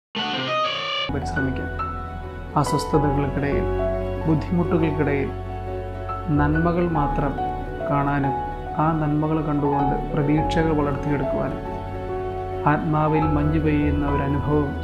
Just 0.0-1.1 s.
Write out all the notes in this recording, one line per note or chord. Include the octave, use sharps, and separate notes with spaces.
A3 F#5
C3 C4
D#5
C#5 D5